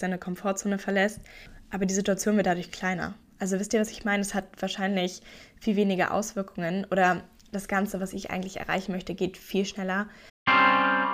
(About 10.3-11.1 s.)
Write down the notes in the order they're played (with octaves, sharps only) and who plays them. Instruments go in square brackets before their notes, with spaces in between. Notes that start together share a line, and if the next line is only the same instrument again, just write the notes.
[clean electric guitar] G3 C4 C#4 D#4 C5 F5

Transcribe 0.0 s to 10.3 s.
seine Komfortzone verlässt. Aber die Situation wird dadurch kleiner. Also wisst ihr, was ich meine? Es hat wahrscheinlich viel weniger Auswirkungen oder das Ganze, was ich eigentlich erreichen möchte, geht viel schneller,